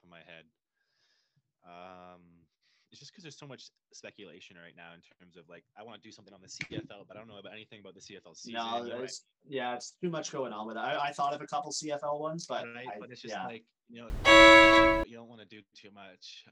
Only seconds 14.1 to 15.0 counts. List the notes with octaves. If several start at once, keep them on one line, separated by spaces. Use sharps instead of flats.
E4 C#5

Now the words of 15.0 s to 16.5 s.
you don't want to do too much.